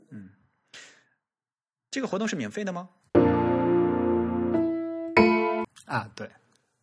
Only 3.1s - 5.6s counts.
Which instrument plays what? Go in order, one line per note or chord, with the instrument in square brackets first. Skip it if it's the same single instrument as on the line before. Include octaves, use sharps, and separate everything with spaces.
[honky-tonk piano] F2 A#2 F3 A#3 D4
E4
A3 F4 B5 C#7 D#7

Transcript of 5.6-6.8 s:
啊，对，